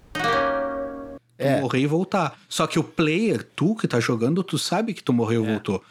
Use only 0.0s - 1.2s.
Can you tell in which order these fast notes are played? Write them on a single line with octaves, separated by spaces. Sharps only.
D#4 F#4 A#3 G4 C#4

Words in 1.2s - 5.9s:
É. morrer e voltar. Só que o player, tu que tá jogando, tu sabe que tu morreu e é. voltou.